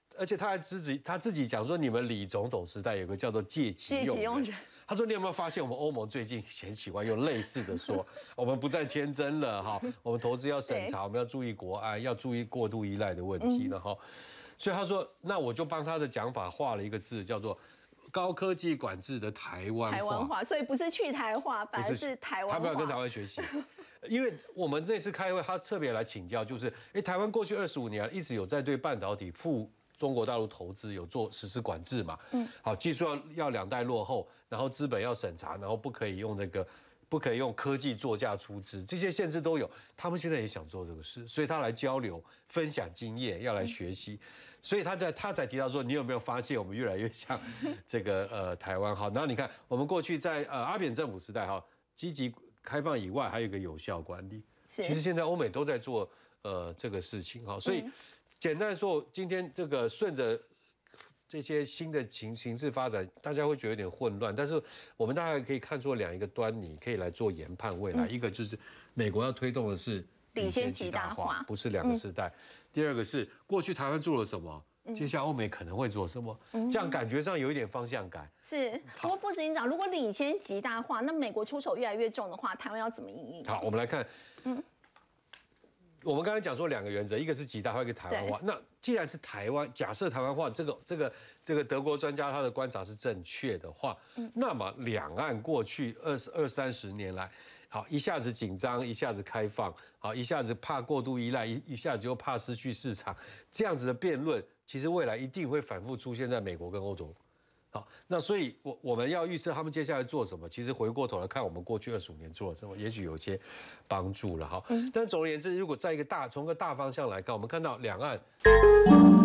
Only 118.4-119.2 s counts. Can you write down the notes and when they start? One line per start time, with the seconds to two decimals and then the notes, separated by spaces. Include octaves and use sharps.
118.45 G1 A4 C6 G#6 A#6
118.63 G#4
118.86 F#3 G#3 A#3 D4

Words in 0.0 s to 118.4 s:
：“而且他还自己他自己讲说，你们李总统时代有个叫做借机用人。”他说：“你有没有发现，我们欧盟最近很喜欢用类似的说，我们不再天真了哈，我们投资要审查，我们要注意国安，要注意过度依赖的问题了哈。所以他说，那我就帮他的讲法画了一个字，叫做高科技管制的台湾台湾话。所以不是去台化，反而是台湾。他不要跟台湾学习，因为我们这次开会，他特别来请教，就是哎，台湾过去二十五年一直有在对半导体负。”中国大陆投资有做实施管制嘛？嗯，好，技术要要两代落后，然后资本要审查，然后不可以用那个，不可以用科技作价出资，这些限制都有。他们现在也想做这个事，所以他来交流、分享经验，要来学习。所以他在他才提到说，你有没有发现我们越来越像这个呃台湾？好，然后你看我们过去在呃阿扁政府时代哈，积极开放以外，还有一个有效管理。其实现在欧美都在做呃这个事情哈，所以。简单说，今天这个顺着这些新的情形势发展，大家会觉得有点混乱。但是我们大概可以看出两一个端倪，可以来做研判未来。一个就是美国要推动的是领先极大化，不是两个时代。第二个是过去台湾做了什么，接下来欧美可能会做什么，这样感觉上有一点方向感。是。不过副执行长，如果领先极大化，那美国出手越来越重的话，台湾要怎么应对？好，我们来看。嗯。我们刚才讲说两个原则，一个是极大化，一个台湾化。那既然是台湾，假设台湾化，这个这个这个德国专家他的观察是正确的话，那么两岸过去二十二三十年来，好一下子紧张，一下子开放，好一下子怕过度依赖，一一下子又怕失去市场，这样子的辩论，其实未来一定会反复出现在美国跟欧洲。好，那所以，我我们要预测他们接下来做什么。其实回过头来看，我们过去二十五年做了什么，也许有些帮助了哈。但总而言之，如果在一个大从个大方向来看，我们看到两岸，